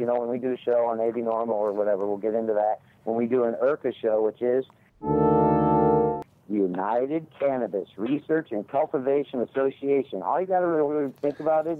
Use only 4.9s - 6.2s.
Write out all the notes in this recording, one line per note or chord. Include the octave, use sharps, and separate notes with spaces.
D2 D#3 A#3 A4